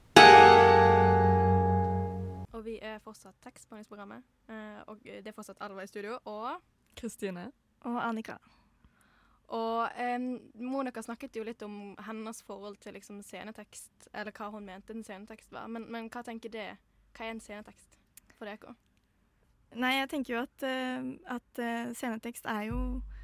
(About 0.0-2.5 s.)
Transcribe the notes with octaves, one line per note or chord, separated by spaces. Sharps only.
F#2 G#3 A#3 G4 A4 F#5 G#5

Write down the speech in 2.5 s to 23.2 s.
og vi er fortsatt tekstbehandlingsprogrammet. eh, Og det er fortsatt Alva i studio, og Kristine. Og Annika. Og eh, Monica snakket jo litt om hennes forhold til liksom scenetekst, eller hva hun mente en scenetekst var. Men, men hva tenker det? Hva er en scenetekst for dere? Nei, jeg tenker jo at, eh, at eh, scenetekst er jo